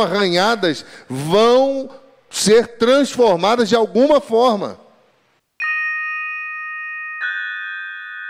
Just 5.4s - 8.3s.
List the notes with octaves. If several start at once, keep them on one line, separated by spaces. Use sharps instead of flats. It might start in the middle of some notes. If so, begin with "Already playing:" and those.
D#6 A#6 D#7
F#6 G6 A6